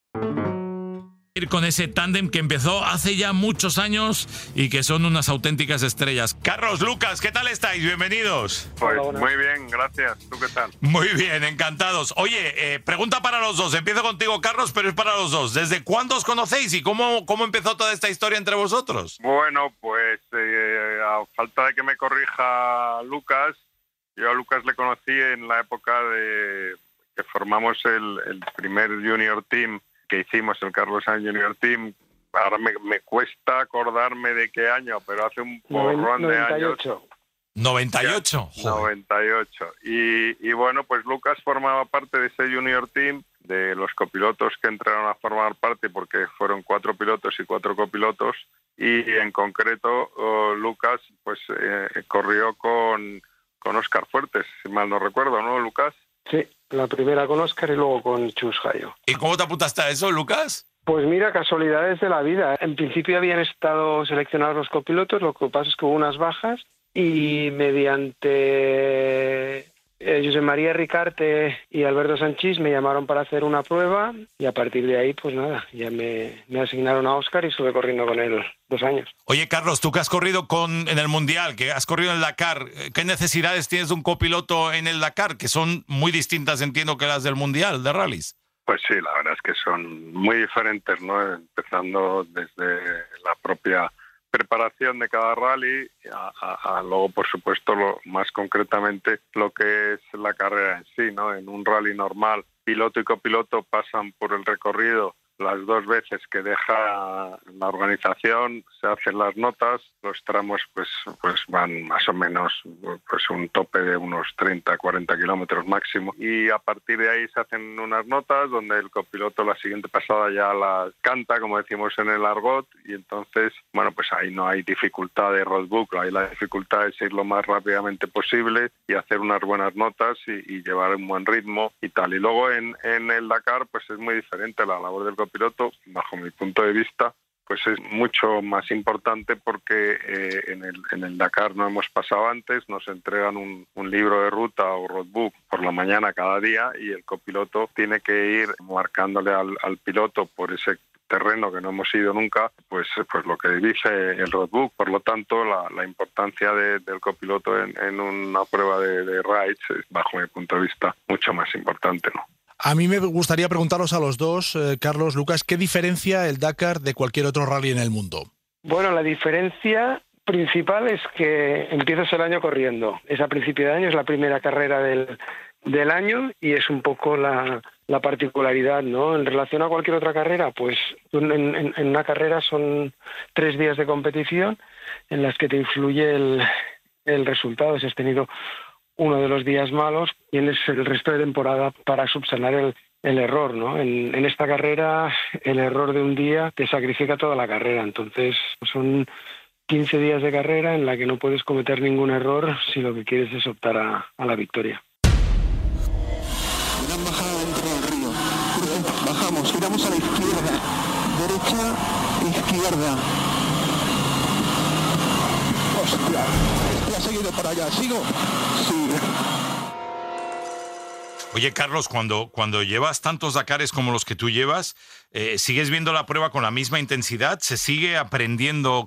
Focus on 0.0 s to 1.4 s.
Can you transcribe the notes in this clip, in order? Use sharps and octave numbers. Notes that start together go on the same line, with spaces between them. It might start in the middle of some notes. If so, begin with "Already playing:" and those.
A2
A3
D3
G#2
F#3